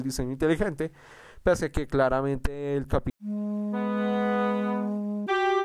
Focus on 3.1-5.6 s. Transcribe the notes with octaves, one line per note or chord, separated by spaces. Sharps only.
G#3
B3
F#4 G4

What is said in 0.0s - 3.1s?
diseño inteligente Pese que claramente el